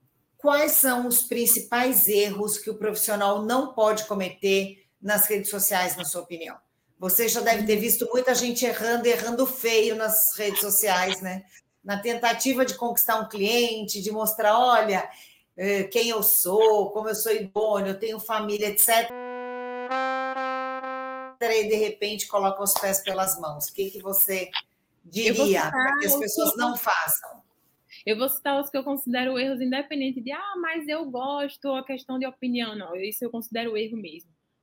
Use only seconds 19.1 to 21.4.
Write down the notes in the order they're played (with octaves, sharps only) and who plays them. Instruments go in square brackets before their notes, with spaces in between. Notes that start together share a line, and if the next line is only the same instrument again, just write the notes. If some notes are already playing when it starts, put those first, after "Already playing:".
Already playing: [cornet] B3
C4
C4
C4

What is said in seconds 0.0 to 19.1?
Quais são os principais erros que o profissional não pode cometer nas redes sociais, na sua opinião? Você já deve ter visto muita gente errando, errando feio nas redes sociais, né? Na tentativa de conquistar um cliente, de mostrar, olha, quem eu sou, como eu sou idôneo, eu tenho família, etc.